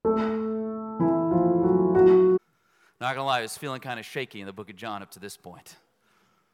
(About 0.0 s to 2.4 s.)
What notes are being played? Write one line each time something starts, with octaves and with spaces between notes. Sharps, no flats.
A3 A4
E3 E4
F3 F4
F#3 F#4
F#3 F#4